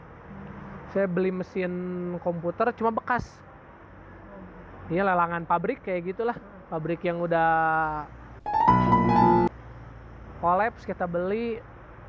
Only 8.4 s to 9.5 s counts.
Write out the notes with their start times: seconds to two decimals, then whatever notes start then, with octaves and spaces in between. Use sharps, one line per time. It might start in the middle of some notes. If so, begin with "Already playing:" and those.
8.46 G#5
8.54 A5
8.60 A#5
8.68 B1 B5
8.86 A#2
8.92 B5
9.04 A#2 G#5
9.16 A5
9.22 F3